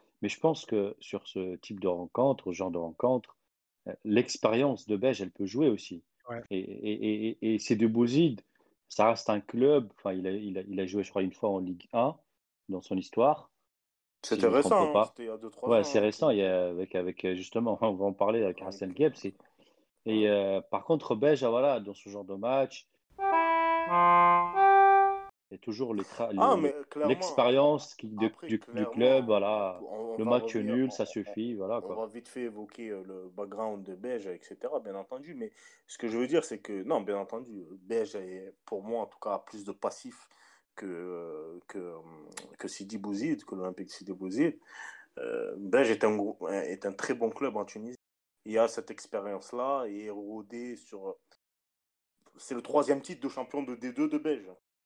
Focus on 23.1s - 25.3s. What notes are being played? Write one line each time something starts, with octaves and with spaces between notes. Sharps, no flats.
G4
E4
F3
G4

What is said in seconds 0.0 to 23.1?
mais je pense que sur ce type de rencontre, ce genre de rencontre, euh, l'expérience de Beige, elle peut jouer aussi. Et, et, et, c'est de Bouzid, ça reste un club. Enfin, il a, il, a, il a joué, je crois, une fois en Ligue 1 dans son histoire. C'était récent, hein, c'était il y a 2-3 ouais, c'est récent, il y a, avec, avec justement, on va en parler avec Hassan Geb. Et euh, par contre, Beige, voilà, dans ce genre de match,